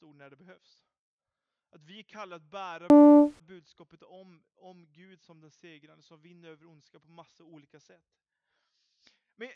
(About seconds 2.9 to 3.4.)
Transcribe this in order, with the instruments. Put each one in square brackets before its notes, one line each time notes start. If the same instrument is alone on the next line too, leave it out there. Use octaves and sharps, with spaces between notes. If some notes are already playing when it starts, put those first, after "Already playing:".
Already playing: [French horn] D4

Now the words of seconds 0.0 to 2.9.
ord när det behövs. Att vi är kallade att bära